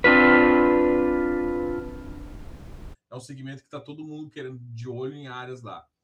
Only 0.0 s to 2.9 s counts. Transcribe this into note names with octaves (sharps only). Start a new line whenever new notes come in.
C4 D4 F4 B4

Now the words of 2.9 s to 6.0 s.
é um segmento que está todo mundo querendo de olho em áreas lá.